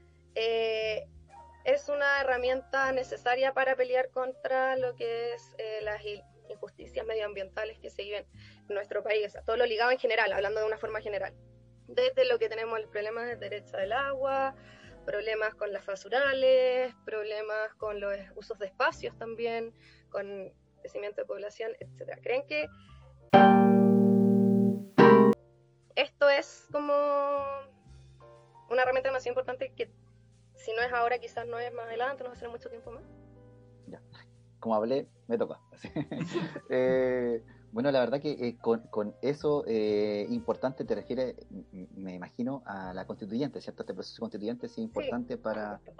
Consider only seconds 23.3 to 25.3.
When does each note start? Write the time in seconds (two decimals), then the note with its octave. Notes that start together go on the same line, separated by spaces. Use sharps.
23.33 A#2 G3 D5 G5
24.98 C3 G#3 A3 G4 A#4 B5